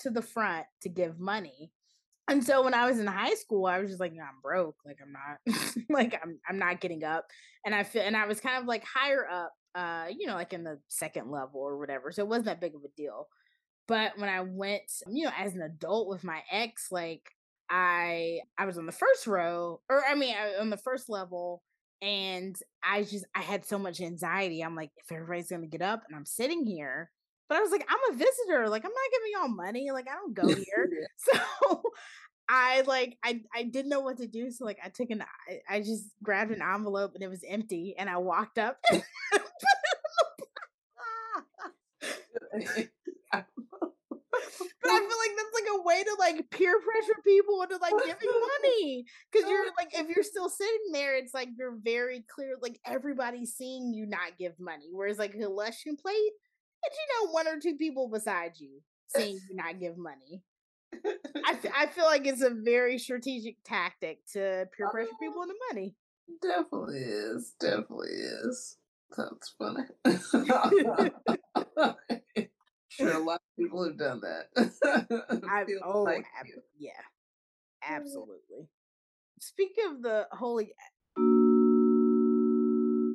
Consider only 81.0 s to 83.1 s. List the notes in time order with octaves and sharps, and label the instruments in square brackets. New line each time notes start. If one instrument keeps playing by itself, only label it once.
[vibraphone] A#3 D4 F#4 E6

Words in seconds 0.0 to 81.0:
to the front to give money and so when I was in high school, I was just like, "No, I'm broke. Like I'm not, like I'm, I'm not getting up." And I feel, and I was kind of like higher up, uh, you know, like in the second level or whatever. So it wasn't that big of a deal. But when I went, you know, as an adult with my ex, like I, I was on the first row, or I mean, I- on the first level, and I just, I had so much anxiety. I'm like, if everybody's gonna get up, and I'm sitting here. But I was like, I'm a visitor. Like, I'm not giving y'all money. Like, I don't go here. So I like I I didn't know what to do. So like I took an I, I just grabbed an envelope and it was empty and I walked up. But I feel like that's like a way to like peer pressure people into like giving money. Cause you're like, if you're still sitting there, it's like you're very clear, like everybody's seeing you not give money. Whereas like a collection plate, you know, one or two people beside you seeing you not give money. I, f- I feel like it's a very strategic tactic to peer pressure people into money. Definitely is. Definitely is. That's funny. sure, a lot of people have done that. I oh like ab- yeah, absolutely. Speak of the holy,